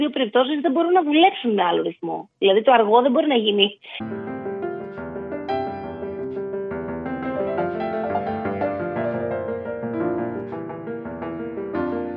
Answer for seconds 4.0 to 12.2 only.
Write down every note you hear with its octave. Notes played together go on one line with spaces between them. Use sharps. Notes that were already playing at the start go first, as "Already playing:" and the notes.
Already playing: A2 C4 E5 G5
G3
C4
G3
F4
G3
E2
G3
D4
C3 E5 G5
G3
E2
G3
C3
G3
G3
E2
E2
C4
C4 C5
G3 D5
E5
F3 D5 F5
A3
E5 G5
A3
D5 F5
G2
F5
A3 E5 G5
G2
D4 D5 F5
F3
A#2 E5
D5
A#2 C5
A#4 D5
A#2 C5 E5
A#3
A#3 A#4 D5
A#2
E4
F3 D4 F4
A#2
G3
E3
E3
A#3
E2
E3
A#3
G3
F2 D4 F4
A#3